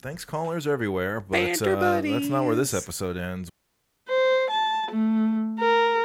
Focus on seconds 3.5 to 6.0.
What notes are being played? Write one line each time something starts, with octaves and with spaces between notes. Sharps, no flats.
C5
A5
A3
A#4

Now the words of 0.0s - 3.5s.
thanks, callers everywhere. But Banter uh, that's not where this episode ends.